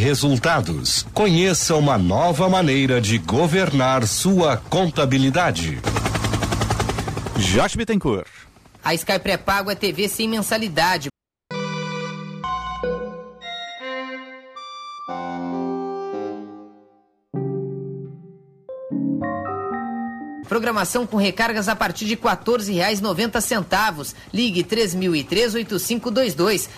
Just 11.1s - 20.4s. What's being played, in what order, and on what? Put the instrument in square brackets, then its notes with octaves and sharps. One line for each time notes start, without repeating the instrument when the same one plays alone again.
[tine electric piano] D#3 G3 [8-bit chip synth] B4 D6
[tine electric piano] A#1 [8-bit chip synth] F#5 [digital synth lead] C6
[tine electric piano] F3 G#3 [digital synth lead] B4
[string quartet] F5 A#6
C4
[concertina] D6
[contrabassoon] F2 [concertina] C4 F#5
[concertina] G4
[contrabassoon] G#2
[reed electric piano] C#3 E3 F#3 G4
[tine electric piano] C5
D3 F#3 A3 C#4 D#4
G2 C#5 F5 C6 C#6 A#6
G4 F#5 D#6 E6
A#3 G5 A#6
D4